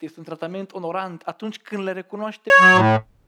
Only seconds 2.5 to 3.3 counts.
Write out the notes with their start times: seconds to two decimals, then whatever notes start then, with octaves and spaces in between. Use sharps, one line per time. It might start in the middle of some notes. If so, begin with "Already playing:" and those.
Already playing: C#5
2.59 F#3
2.74 A2